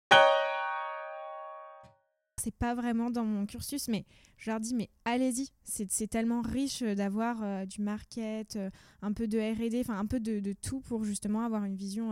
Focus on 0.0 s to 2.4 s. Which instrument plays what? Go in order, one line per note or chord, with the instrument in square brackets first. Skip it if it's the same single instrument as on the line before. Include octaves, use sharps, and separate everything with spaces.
[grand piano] C#5 D#5 G5 A#5 F#6 G7